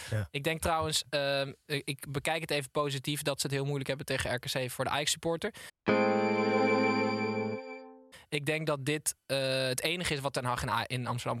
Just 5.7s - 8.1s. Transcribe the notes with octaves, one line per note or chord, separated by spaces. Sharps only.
A2 G#3 C4 A4 D7